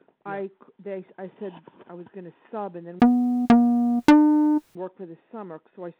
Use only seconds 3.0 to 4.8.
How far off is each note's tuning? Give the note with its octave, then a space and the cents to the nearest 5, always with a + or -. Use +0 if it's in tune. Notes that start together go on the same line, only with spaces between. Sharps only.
B3 -10
A#3 +45
D4 +45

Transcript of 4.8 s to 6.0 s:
work for the summer, so I